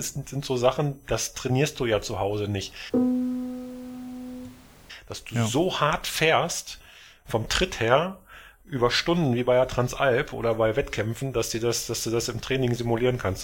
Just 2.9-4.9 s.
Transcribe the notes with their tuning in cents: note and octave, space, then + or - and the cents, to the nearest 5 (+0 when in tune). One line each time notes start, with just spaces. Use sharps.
B3 +30